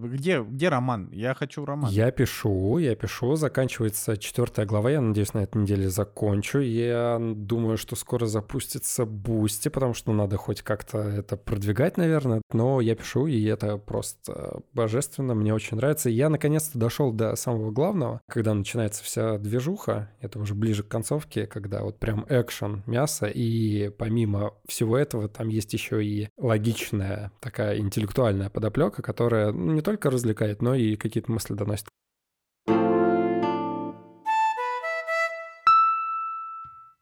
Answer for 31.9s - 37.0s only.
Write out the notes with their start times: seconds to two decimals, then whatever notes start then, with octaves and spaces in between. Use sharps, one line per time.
32.68 A2 F3 C4 F4
33.42 D4
34.26 A5
34.57 B4
34.82 E5
35.07 E5
35.67 E6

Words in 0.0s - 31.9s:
Где, где роман? Я хочу роман. Я пишу, я пишу, заканчивается четвертая глава, я надеюсь, на этой неделе закончу. Я думаю, что скоро запустится Boosty, потому что надо хоть как-то это продвигать, наверное. Но я пишу, и это просто божественно, мне очень нравится. Я наконец-то дошел до самого главного, когда начинается вся движуха, это уже ближе к концовке, когда вот прям экшен, мясо, и помимо всего этого там есть еще и логичная такая интеллектуальная подоплека, которая ну, не только развлекает, но и какие-то мысли доносит.